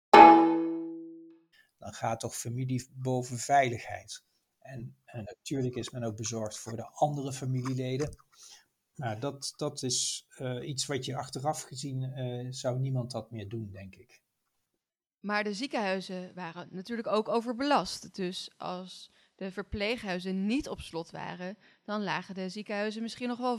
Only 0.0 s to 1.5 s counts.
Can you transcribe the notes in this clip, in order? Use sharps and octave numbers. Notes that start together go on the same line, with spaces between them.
E3 A4 G#5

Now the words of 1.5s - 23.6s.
Dan gaat toch familie boven veiligheid. En, en natuurlijk is men ook bezorgd voor de andere familieleden. Maar dat, dat is uh, iets wat je achteraf gezien uh, zou niemand dat meer doen, denk ik. Maar de ziekenhuizen waren natuurlijk ook overbelast. Dus als de verpleeghuizen niet op slot waren, dan lagen de ziekenhuizen misschien nog wel